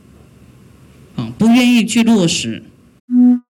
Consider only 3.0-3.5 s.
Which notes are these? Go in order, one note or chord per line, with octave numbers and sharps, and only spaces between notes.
B3